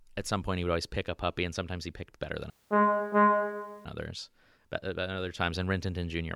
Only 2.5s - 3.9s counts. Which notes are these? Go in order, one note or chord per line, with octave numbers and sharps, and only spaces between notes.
G#3
G#3